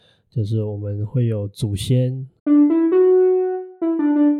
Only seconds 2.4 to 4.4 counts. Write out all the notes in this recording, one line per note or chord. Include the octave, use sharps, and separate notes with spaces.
D4
E4
F#4
E4
D4
D4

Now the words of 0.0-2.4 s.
就是我们会有祖先，